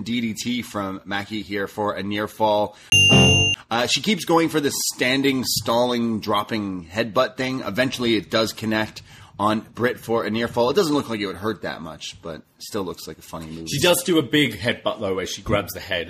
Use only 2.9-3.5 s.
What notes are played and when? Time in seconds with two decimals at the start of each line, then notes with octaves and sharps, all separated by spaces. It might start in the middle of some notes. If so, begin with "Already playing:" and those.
2.92 G1 F7
3.10 F2 C3 G3 C4
3.27 G1